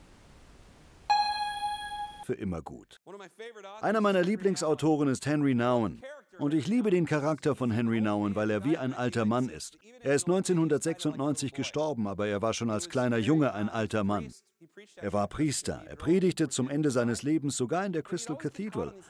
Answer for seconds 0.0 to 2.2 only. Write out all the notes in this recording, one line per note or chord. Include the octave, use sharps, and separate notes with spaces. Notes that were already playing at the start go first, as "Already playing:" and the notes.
G#5